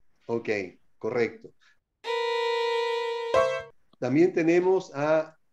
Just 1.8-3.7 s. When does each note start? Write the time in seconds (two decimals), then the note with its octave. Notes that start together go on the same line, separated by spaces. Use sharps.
2.04 A#4 B4
3.34 C5 E5 C#6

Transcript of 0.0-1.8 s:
Ok, correcto.